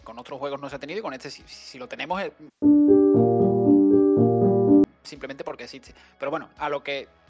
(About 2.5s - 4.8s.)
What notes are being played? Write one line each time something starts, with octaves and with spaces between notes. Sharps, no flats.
D4
G4
A#2
G3
D4
G4
A#2
G3
D4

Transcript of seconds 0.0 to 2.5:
Con otros juegos no se ha tenido y con este, si, lo tenemos, es